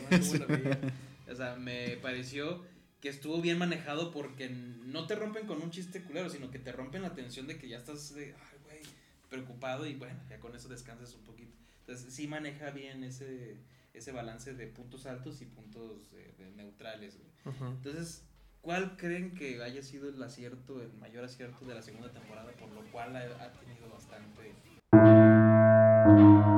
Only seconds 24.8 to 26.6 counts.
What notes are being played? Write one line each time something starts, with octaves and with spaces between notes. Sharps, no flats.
A2
G#2